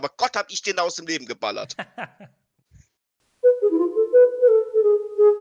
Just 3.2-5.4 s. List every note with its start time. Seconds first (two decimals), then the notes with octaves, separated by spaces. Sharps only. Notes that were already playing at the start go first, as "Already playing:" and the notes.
3.43 B4
3.62 G#4
3.71 E4
3.78 F4
3.96 A4
4.13 B4
4.41 B4
4.48 A4
4.74 A4
4.83 G#4
5.18 G#4